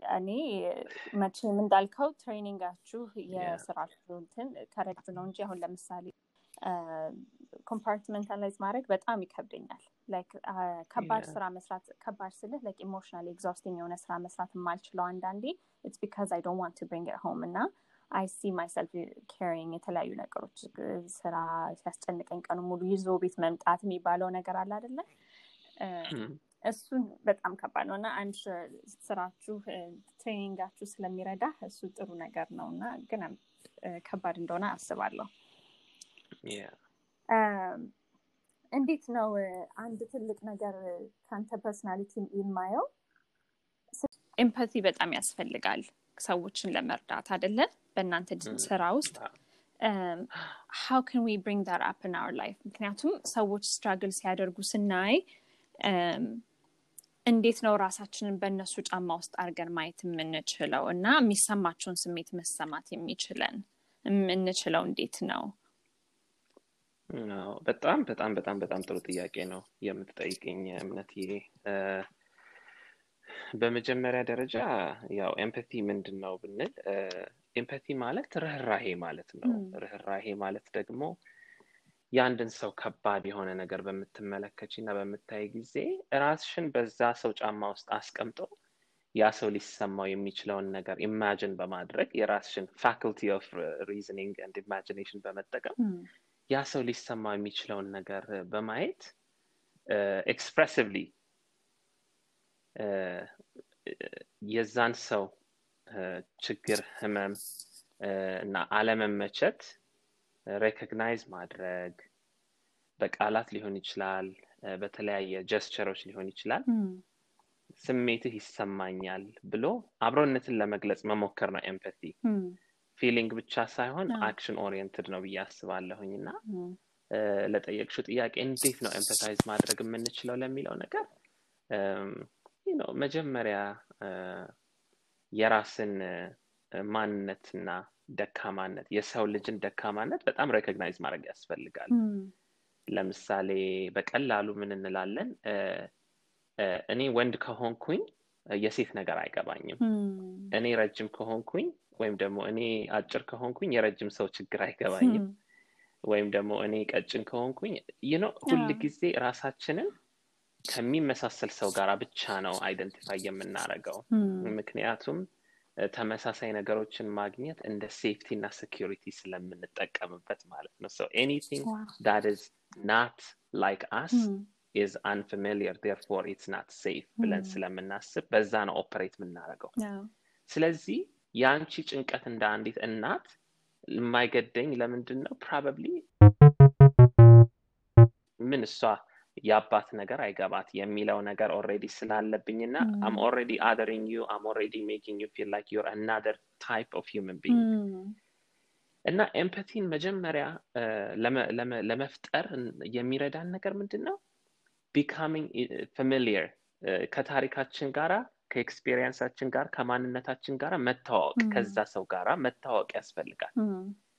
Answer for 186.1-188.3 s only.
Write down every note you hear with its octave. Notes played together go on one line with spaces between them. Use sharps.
G#2
D3
C#3
C#3
B2
A#2
A#2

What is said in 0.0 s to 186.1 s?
እኔ መቼም እንዳልከው training ኣችሁ የስራችሁ እንትን correct ነው እንጂ አሁን ለምሳሌ compartmentalize ማድረግ በጣም ይከብደኛል። ከባድ ስራ መስራት ከባድ ስልህ like emotional exhausting የሆነ ስራ መስራት የማልችለው አንዳንዴ it's because I don't want to bring home እና I see myself carrying የተለያዩ ነገሮች ስራ ሲያስጨንቀኝ ቀኑ ሙሉ ይዞ ቤት መምጣት የሚባለው ነገር አለ አደለ እሱን በጣም ከባድ ነው። እና አንድ ስራችሁ training ኣችሁ ስለሚረዳ እሱ ጥሩ ነገር ነው። እና ግን ከባድ እንደሆነ አስባለሁ። እንዴት ነው አንድ ትልቅ ነገር ከአንተ personality የማየው? empathy በጣም ያስፈልጋል ሰዎችን ለመርዳት አደለ በእናንተ ስራ ውስጥ how can we bring that up in our life ምክንያቱም ሰዎች struggle ሲያደርጉ ስናይ እንዴት ነው ራሳችንን በእነሱ ጫማ ውስጥ አድርገን ማየት የምንችለው? እና የሚሰማቸውን ስሜት መሰማት የሚችለን የምንችለው እንዴት ነው? በጣም በጣም በጣም በጣም ጥሩ ጥያቄ ነው የምትጠይቅኝ እምነትዬ በመጀመሪያ ደረጃ ያው empathy ምንድን ነው ብንል empathy ማለት ርኅራሄ ማለት ነው። ርኅራሄ ማለት ደግሞ የአንድን ሰው ከባድ የሆነ ነገር በምትመለከች እና በምታይ ጊዜ ራስሽን በዛ ሰው ጫማ ውስጥ አስቀምጦ ያ ሰው ሊሰማው የሚችለውን ነገር imagine በማድረግ የራስሽን faculty of reasoning and imagination በመጠቀም ያ ሰው ሊሰማው የሚችለውን ነገር በማየት expressively የዛን ሰው ችግር ህመም እና አለመመቸት recognize ማድረግ በቃላት ሊሆን ይችላል በተለያየ gesture ኦች ሊሆን ይችላል። ስሜትህ ይሰማኛል ብሎ አብሮነትን ለመግለጽ መሞከር ነው empathy feeling ብቻ ሳይሆን action oriented ነው ብዬ አስባለሁኝ። እና ለጠየቅሽው ጥያቄ እንዴት ነው empathize ማድረግ የምንችለው ለሚለው ነገር ነው መጀመሪያ የራስን ማንነትና ደካማነት የሰው ልጅን ደካማነት በጣም recognize ማድረግ ያስፈልጋል። ለምሳሌ በቀላሉ ምን እንላለን? እኔ ወንድ ከሆንኩኝ የሴት ነገር አይገባኝም። እኔ ረጅም ከሆንኩኝ ወይም ደግሞ እኔ አጭር ከሆንኩኝ የረጅም ሰው ችግር አይገባኝም። ወይም ደግሞ እኔ ቀጭን ከሆንኩኝ ይህ ሁል ጊዜ ራሳችንን ከሚመሳሰል ሰው ጋር ብቻ ነው identify የምናደርገው። ምክንያቱም ተመሳሳይ ነገሮችን ማግኘት እንደ safety እና security ስለምንጠቀምበት ማለት ነው። so anything that is not like us is unfamiliar therefore it's not safe ብለን ስለምናስብ በዛ ነው operate የምናደርገው። ስለዚህ የአንቺ ጭንቀት እንደ አንዲት እናት የማይገደኝ ለምንድን ነው probably